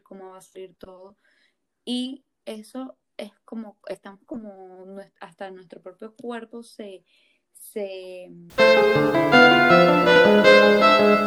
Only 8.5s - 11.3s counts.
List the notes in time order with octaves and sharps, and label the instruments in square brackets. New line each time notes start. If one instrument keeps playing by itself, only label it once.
[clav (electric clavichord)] A3 [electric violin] C5
[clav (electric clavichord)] G#4
D3
E4
[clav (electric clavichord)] B3 [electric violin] F5
[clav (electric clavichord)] F4
[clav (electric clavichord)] F3 [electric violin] E5
[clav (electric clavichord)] D4
[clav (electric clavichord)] D4 [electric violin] B4
[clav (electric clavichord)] G#3
[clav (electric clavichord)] G#3 [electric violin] C5
[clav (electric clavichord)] G#4
[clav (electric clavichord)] D4 [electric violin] E5
[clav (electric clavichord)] G#3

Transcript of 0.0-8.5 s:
cómo va a salir todo. Y eso es como, estamos como, hasta nuestro propio cuerpo se, se,